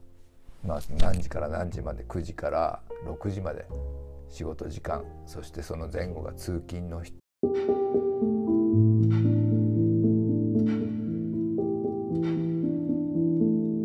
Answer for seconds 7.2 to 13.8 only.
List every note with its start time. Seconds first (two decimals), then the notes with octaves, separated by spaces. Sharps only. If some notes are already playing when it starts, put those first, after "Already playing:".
7.43 G4
7.69 G4
7.94 G4
8.21 A3
8.47 E4
8.72 A2
8.99 E3
9.25 D4
9.51 A3
9.76 E3
10.03 A3
10.29 D4
10.55 A3
10.81 A3
11.07 E3
11.33 E4
11.58 G4
11.85 G4
12.10 E3
12.36 E3
12.63 D4
12.89 D4
13.15 E3
13.40 A3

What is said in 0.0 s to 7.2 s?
まあ、何時から何時まで9時から6時まで 仕事時間そしてその前後が通勤の